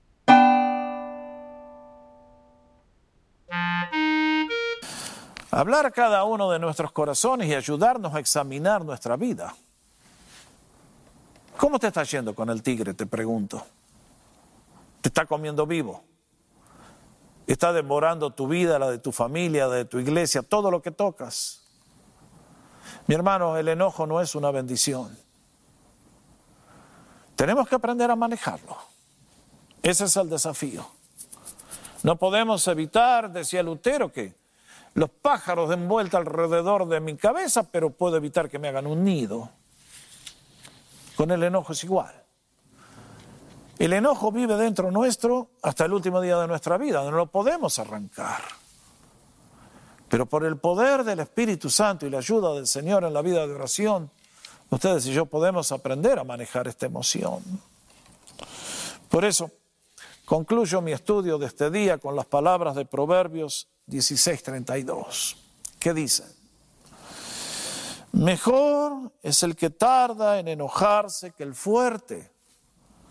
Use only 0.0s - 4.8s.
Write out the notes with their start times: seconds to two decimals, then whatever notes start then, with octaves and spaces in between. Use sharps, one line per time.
0.28 B3 D4 G5
3.50 F3
3.92 D#4
4.49 A#4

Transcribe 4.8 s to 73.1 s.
hablar a cada uno de nuestros corazones y ayudarnos a examinar nuestra vida. ¿Cómo te está yendo con el tigre? Te pregunto. ¿Te está comiendo vivo? ¿Está demorando tu vida, la de tu familia, de tu iglesia, todo lo que tocas? Mi hermano, el enojo no es una bendición. Tenemos que aprender a manejarlo. Ese es el desafío. No podemos evitar, decía Lutero, que los pájaros den vuelta alrededor de mi cabeza, pero puedo evitar que me hagan un nido. Con el enojo es igual. El enojo vive dentro nuestro hasta el último día de nuestra vida, no lo podemos arrancar. Pero por el poder del Espíritu Santo y la ayuda del Señor en la vida de oración, ustedes y yo podemos aprender a manejar esta emoción. Por eso, concluyo mi estudio de este día con las palabras de Proverbios 16:32, que dice, mejor es el que tarda en enojarse que el fuerte,